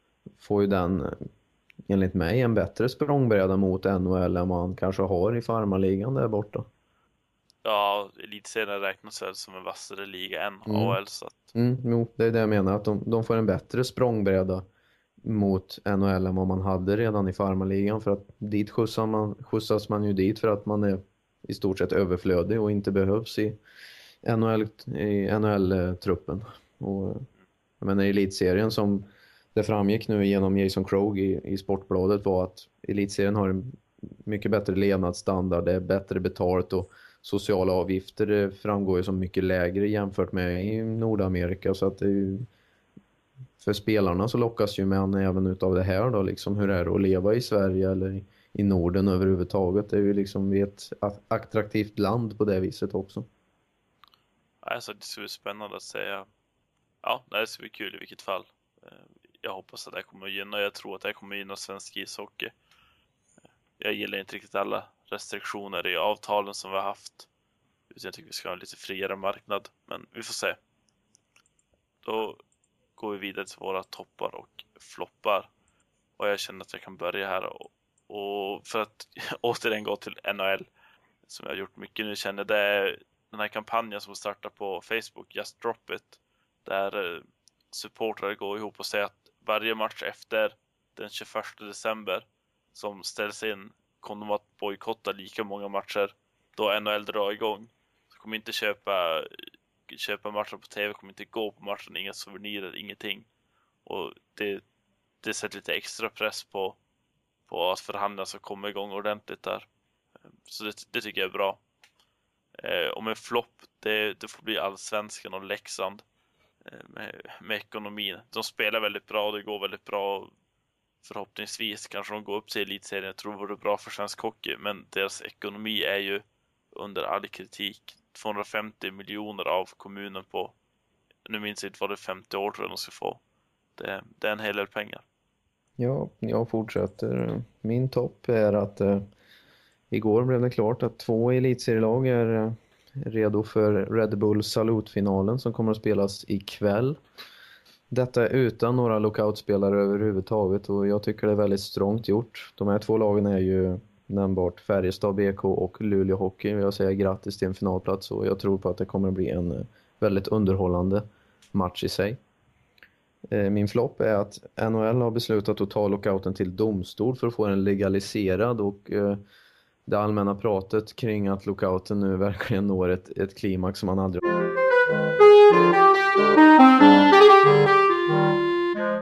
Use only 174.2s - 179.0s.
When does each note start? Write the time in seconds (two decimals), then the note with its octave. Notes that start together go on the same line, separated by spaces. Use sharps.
174.23 F2 C3 F3 G#3 F4
174.39 G4
174.55 C5
174.70 B4
174.87 F2 D#3 G#3 B4
175.20 G#4
175.51 D#2 D3 F3 F4
175.73 G4
175.94 G4
176.15 D2 D3 G#3 G4
176.36 D#4
176.59 C4
176.80 G#2 G3 D4
177.12 G4
177.20 G#4
177.29 G4
177.44 D#2 D3 G3 G#4
177.66 G4
177.88 F4
178.09 D#2 D#3 G3
178.73 F3 G#3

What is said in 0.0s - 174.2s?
får ju den eh, enligt mig en bättre språngbräda mot NHL än man kanske har i farmarligan där borta. Ja, elitserien räknas väl som en vassare liga än mm. AHL. Så att... mm, jo, det är det jag menar, att de, de får en bättre språngbräda mot NHL än vad man hade redan i farmarligan för att dit skjutsar man, skjutsas man ju dit för att man är i stort sett överflödig och inte behövs i NHL, i NHL-truppen. Och jag menar elitserien som det framgick nu genom Jason Krog i, i Sportbladet var att elitserien har en mycket bättre levnadsstandard, det är bättre betalt och sociala avgifter eh, framgår ju som mycket lägre jämfört med i Nordamerika så att det är ju, för spelarna så lockas ju man även utav det här då liksom hur är det att leva i Sverige eller i Norden överhuvudtaget. Det är ju liksom ett attraktivt land på det viset också. Alltså det ska bli spännande att säga. Ja, det ska bli kul i vilket fall. Eh, jag hoppas att det kommer att gynna, jag tror att det kommer att gynna svensk ishockey. Jag gillar inte riktigt alla restriktioner i avtalen som vi har haft. Jag tycker vi ska ha en lite friare marknad, men vi får se. Då går vi vidare till våra toppar och floppar. Och jag känner att jag kan börja här och, och för att återigen gå till NHL som jag har gjort mycket nu känner det är den här kampanjen som startar på Facebook, Just Drop It, där eh, supportrar går ihop och säger att varje match efter den 21 december som ställs in kommer de att bojkotta lika många matcher då NHL drar igång. Så kommer inte köpa, köpa matcher på TV, kommer inte gå på matchen, inga souvenirer, ingenting. Och det, det sätter lite extra press på, på att förhandlingarna ska komma igång ordentligt där. Så det, det tycker jag är bra. Eh, och med flopp, det, det får bli allsvenskan och Leksand eh, Eh, med, med ekonomin. De spelar väldigt bra, det går väldigt bra förhoppningsvis kanske de går upp till elitserien. Jag tror det vore bra för svensk hockey, men deras ekonomi är ju under all kritik. 250 miljoner av kommunen på, nu minns jag inte vad det är, 50 år tror jag de ska få. Det, det är en hel del pengar. Ja, jag fortsätter. Min topp är att eh, igår blev det klart att två elitserielag är eh, redo för Red Bull Salutfinalen som kommer att spelas ikväll. Detta utan några lockoutspelare överhuvudtaget och jag tycker det är väldigt strångt gjort. De här två lagen är ju nämnbart Färjestad BK och Luleå Hockey. Jag säger grattis till en finalplats och jag tror på att det kommer bli en väldigt underhållande match i sig. Eh, min flopp är att NHL har beslutat att ta lockouten till domstol för att få den legaliserad och eh, det allmänna pratet kring att lockouten nu verkligen når ett, ett klimax som man aldrig